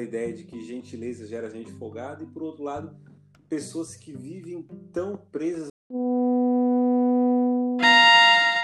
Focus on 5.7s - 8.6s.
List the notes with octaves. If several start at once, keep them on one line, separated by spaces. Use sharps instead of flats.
B3
F5 A#5